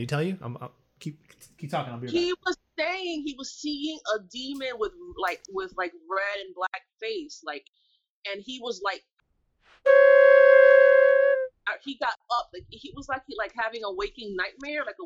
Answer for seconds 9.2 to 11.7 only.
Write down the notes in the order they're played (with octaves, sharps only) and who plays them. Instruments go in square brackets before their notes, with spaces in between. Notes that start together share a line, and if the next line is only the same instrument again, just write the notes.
[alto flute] C5 [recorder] C#5